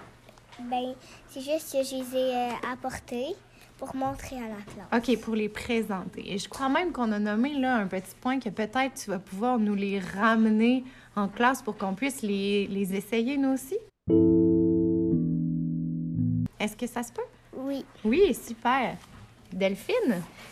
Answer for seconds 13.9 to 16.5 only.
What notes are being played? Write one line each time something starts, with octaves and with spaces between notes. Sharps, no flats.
G2 F3 C4 E4 A4
E3 B3 D4
A2 E3 B3